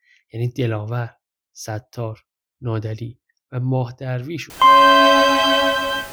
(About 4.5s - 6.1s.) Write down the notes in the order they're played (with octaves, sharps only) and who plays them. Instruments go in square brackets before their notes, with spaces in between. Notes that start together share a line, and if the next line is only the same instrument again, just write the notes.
[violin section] C#4 E5 G6 [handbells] C6